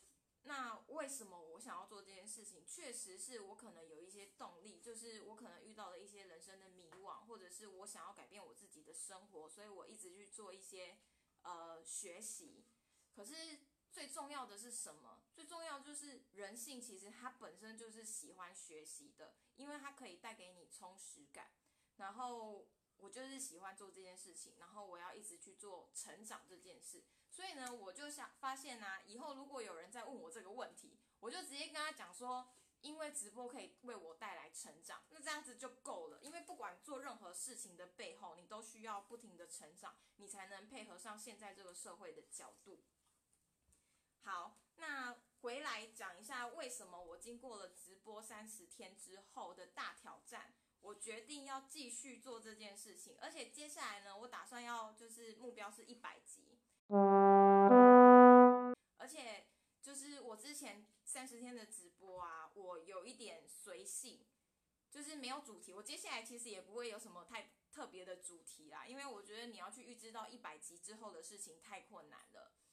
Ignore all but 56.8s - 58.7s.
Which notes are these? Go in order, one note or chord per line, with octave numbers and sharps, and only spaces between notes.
G3
B3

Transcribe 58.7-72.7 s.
而且就是我之前三十天的直播啊，我有一点随性，就是没有主题。我接下来其实也不会有什么太特别的主题啦，因为我觉得你要去预知到一百集之后的事情太困难了。